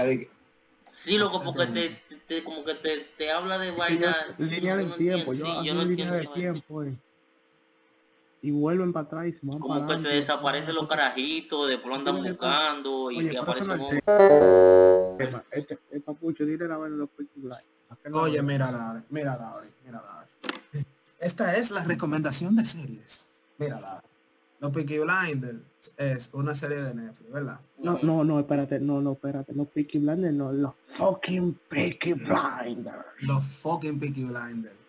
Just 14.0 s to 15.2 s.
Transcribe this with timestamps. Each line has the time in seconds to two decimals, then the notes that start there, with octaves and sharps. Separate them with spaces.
14.08 G#3
14.19 G3
14.30 D3
14.41 F#2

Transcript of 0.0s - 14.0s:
dije, Sí, loco, porque te, te- te- como que te, te habla de vaina. Línea del tiempo, yo hago yo no línea entiendo. del tiempo, eh. Y vuelven para atrás y se van Como para que se desaparecen los carajitos, después lo andan Oye, buscando y que aparece un hombre.